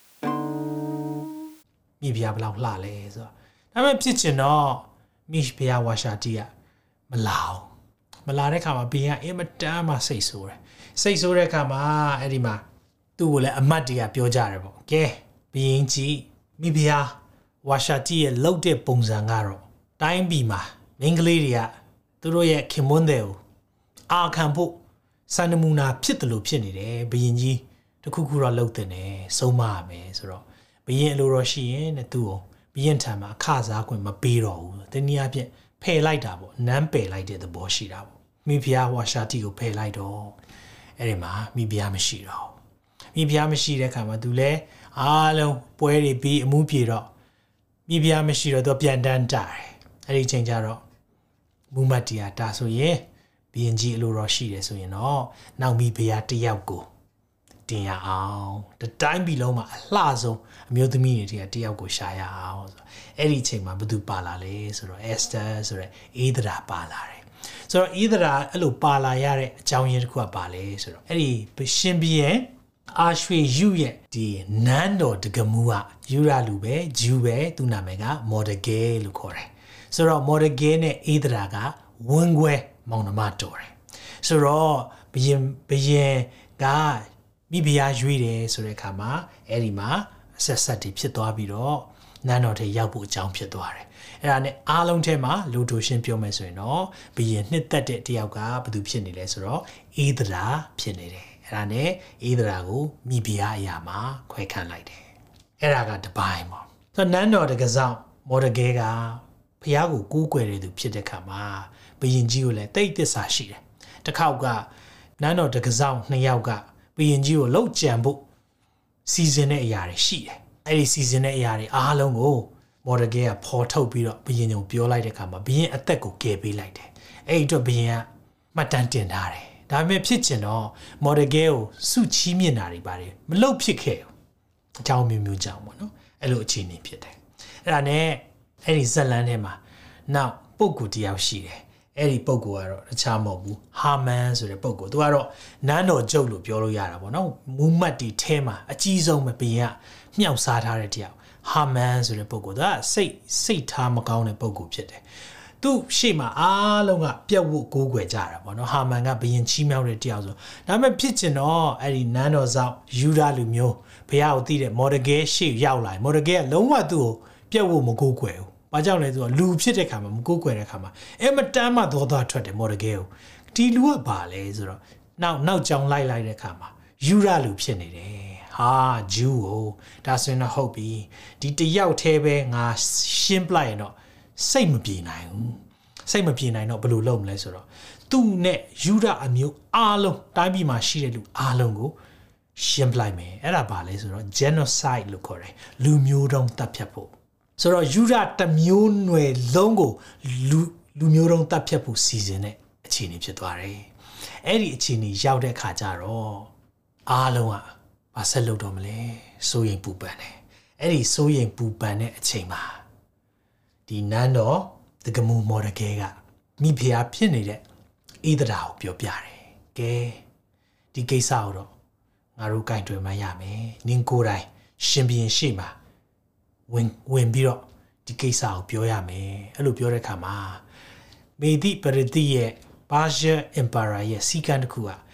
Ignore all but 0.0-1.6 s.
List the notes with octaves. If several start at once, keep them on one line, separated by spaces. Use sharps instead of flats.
D3 B3 D#4 C6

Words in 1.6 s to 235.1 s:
မိဖုရားဘယ်လောက်လှလဲဆိုတော့ဒါပေမဲ့ဖြစ်ကျင်တော့မိဖုရားဝါရှာတီကမလာအောင်မလာတဲ့ခါမှာဘီကအင်မတန်မှစိတ်ဆိုးတယ်စိတ်ဆိုးတဲ့ခါမှာအဲ့ဒီမှာသူ့ကိုလည်းအမတ်တွေကပြောကြတယ်ပေါ့ကဲဘီရင်ကြီးမိဖုရားဝါရှာတီရဲ့လှုပ်တဲ့ပုံစံကတော့တိုင်းပြည်မှာမင်းကလေးတွေကသူတို့ရဲ့ခင်မွန်းတဲ့ကိုအာခံဖို့စံနမူနာဖြစ်တယ်လို့ဖြစ်နေတယ်ဘယင်ကြီးတခုခုတော့လှုပ်တဲ့နဲ့ဆုံးမရမယ်ဆိုတော့ဘယင်အလိုတော်ရှိရင်တဲ့သူ့ကိုဘယင်ထံမှာအခစားခွင့်မပေးတော့ဘူးတနည်းအားဖြင့်ဖယ်လိုက်တာပေါ့နမ်းပယ်လိုက်တဲ့သဘောရှိတာပေါ့မိဖုရားဝါရှာတီကိုဖယ်လိုက်တော့အဲ့ဒီမှာမိဖုရားမရှိတော့မိဖုရားမရှိတဲ့ခါမှာသူလဲအားလုံးပွဲတွေပြီးအမှုပြေတော့မိဖုရားမရှိတော့သူပြန်တန်းတာတယ်အဲ့ဒီချိန်ကျတော့မူမတ်တီယာဒါဆိုရင်ဘဘီရင်ကြီးအလိုတော်ရှိတယ်ဆိုရင်တော့နောက်မိဖုရားတယောက်ကိုတင်ရအောင်တတိုင်းပြည်လုံးမှာအလှဆုံးအမျိုးသမီးတွေတည်းတယောက်ကိုရှာရအောင်ဆို အဲ့ဒီအချိန်မှာဘသူပါလာလဲဆိုတော့ Esther ဆိုတဲ့အေးဒရာပါလာတယ် ဆိုတော့အေးဒရာအဲ့လိုပါလာရတဲ့အကြောင်းရင်းတစ်ခုကပါလဲဆိုတော့အဲ့ဒီရှင်ဘီရဲ့အာရွှေယူရဲ့ဒီနန်းတော်တကမူကယူရလူပဲဂျူးပဲသူ့နာမည်ကမော်ဒဂဲလို့ခေါ်တယ်ဆိုတော့မော်ဒဂဲနဲ့အေးဒရာကဝင်းခွဲမောင်နှမတော်တယ်ဆိုတော့ဘယင်ဘယင်ကမိဖုရားရွေးတယ်ဆိုတဲ့အခါမှာအဲ့ဒီမှာဆက်ဆက်တွေဖြစ်သွားပြီးတော့နန်းတော်ထဲရောက်ဖို့အကြောင်းဖြစ်သွားတယ်အဲ့ဒါနဲ့အားလုံးထဲမှာလူတို့ရှင်းပြောမယ်ဆိုရင်တော့ဘယင်နှစ်သက်တဲ့တယောက်ကဘယ်သူဖြစ်နေလဲဆိုတော့အေးဒရာဖြစ်နေတယ်အဲ့ဒါနဲ့အေးဒရာကိုမိဖုရားအရာမှာခွဲခန့်လိုက်တယ်အဲ့ဒါကတပိုင်းပေါ့ဆိုတော့နန်းတော်တကစားမော်ဒဂဲကဖះကိုကူးကွယ်တဲ့သူဖြစ်တဲ့ခါမှာဘယင်ကြီးကိုလည်းတိတ်တစ္ဆာရှိတယ်တစ်ခေါက်ကနန်းတော်တကစားနှစ်ယောက်ကဘယင်ကြီးကိုလှုပ်ကြံဖို့စီစဉ်တဲ့အရာတွေရှိတယ်အဲ့ဒီစီစဉ်တဲ့အရာတွေအားလုံးကိုမော်ဒဂဲကပေါ်ထုတ်ပြီးတော့ဘယင်ကိုပြောလိုက်တဲ့ခါမှာဘယင်အသက်ကိုကယ်ပေးလိုက်တယ်အဲ့ဒီအတွက်ဘယင်ကမှတ်တမ်းတင်ထားတယ်ဒါပေမဲ့ဖြစ်ချင်တော့မော်ဒဂဲကိုစုချီးမြင့်တာတွေပါတယ်မလုပ်ဖြစ်ခဲ့ဘူးအကြောင်းမျိုးမျိုးကြောင့်ပေါ့နော်အဲ့လိုအခြေအနေဖြစ်တယ်အဲ့ဒါနဲ့အဲ့ဒီဇက်လန်ထဲမှာနောက်ပုံကူတယောက်ရှိတယ်အဲ့ဒီပုံကူကတော့တခြားမဟုတ်ဘူးဟာမန်ဆိုတဲ့ပုံကူသူကတော့နန်းတော်ကျုပ်လို့ပြောလို့ရတာပေါ့နော်မူမတ်တီထဲမှာအကြီးဆုံးပဲဘရင်ကမြှောက်စားထားတဲ့တယောက်ဟာမန်ဆိုတဲ့ပုံကူသူကစိတ်စိတ်ထားမကောင်းတဲ့ပုံကူဖြစ်တယ်သူရှေ့မှာအားလုံးကပြက်ဝတ်ကိုးကွယ်ကြတာပေါ့နော်ဟာမန်ကဘရင်ချီးမြှောက်တဲ့တယောက်ဆိုဒါပေမဲ့ဖြစ်ချင်တော့အဲ့ဒီနန်းတော်ဆောင်ယူဒာလူမျိုးဘုရားကိုသိတဲ့မော်ဒဂဲရှေ့ရောက်လာမော်ဒဂဲကလုံးဝသူ့ကိုပြက်ဝတ်မကိုးကွယ်ဘူး။ဘာကြောင့်လဲဆိုတော့လူဖြစ်တဲ့ခါမှာမကိုးကွယ်တဲ့ခါမှာအဲမတမ်းမှသောသားထွက်တယ်မော်ဒဂဲကိုဒီလူကဘာလဲဆိုတော့နောက်နောက်ကြောင်လိုက်လိုက်တဲ့ခါမှာယူရလူဖြစ်နေတယ်။ဟာဂျူးကိုဒါဆိုရင်တော့ဟုတ်ပြီ။ဒီတယောက်သေးပဲငါရှင်းပလိုက်ရင်တော့စိတ်မပြေနိုင်ဘူး။စိတ်မပြေနိုင်တော့ဘယ်လိုလုပ်မလဲဆိုတော့သူ့နဲ့ယူရအမျိုးအားလုံးတိုင်းပြည်မှာရှိတဲ့လူအားလုံးကို ရှင်းပလိုက်မယ်အဲ့ဒါဘာလဲဆိုတော့ genocide လို့ခေါ်တယ်လူမျိုးတုံးတပ်ဖြတ်ဖို့ ဆိုတော့ယူရတစ်မျိုးနွယ်လုံးကိုလူလူမျိုးတုံးတပ်ဖြတ်ဖို့စီစဉ်တဲ့အခြေအနေဖြစ်သွားတယ်အဲ့ဒီအခြေအနေရောက်တဲ့ခါကျတော့အားလုံးကဘာဆက်လုပ်တော့မလဲစိုးရိမ်ပူပန်တယ်အဲ့ဒီစိုးရိမ်ပူပန်တဲ့အချိန်မှာဒီနန်းတော်တကမူမော်ဒဂဲကမိဖုရားဖြစ်နေတဲ့ဣဒရာကိုပြောပြတယ်ကဲဒီကိစ္စကိုတော့ငါတို့ကင်တွယ်မှရမယ်နင်ကိုယ်တိုင်ရှင်ဘရင်ရှိမှာဝင်ဝင်ပြီးတော့ဒီကိစ္စကိုပြောရမယ်အဲ့လိုပြောတဲ့အခါမှာမေဒီပရတိရဲ့ဘာရှားအင်ပါယာရဲ့စီကံတစ်ခုက